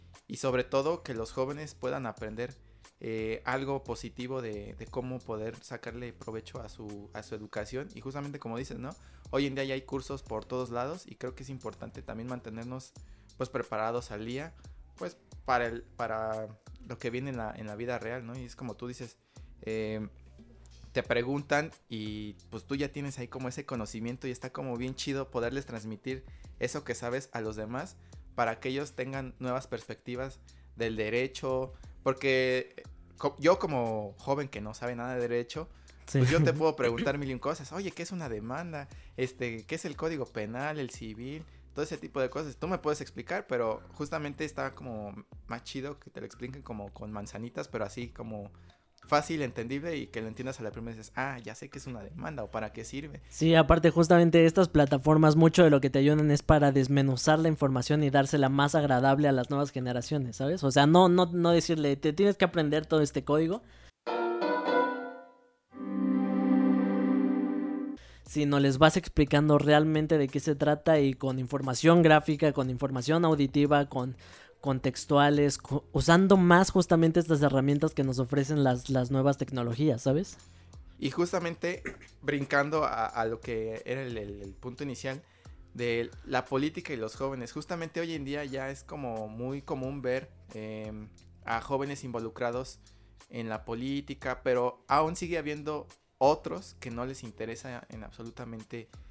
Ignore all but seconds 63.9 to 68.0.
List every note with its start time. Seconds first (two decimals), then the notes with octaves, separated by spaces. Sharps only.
64.07 A#3 F4 A4 A#4
64.41 D4 D#4 B4
64.65 C4 D4 B4 F5
65.73 G3 B3 C4 D4 G4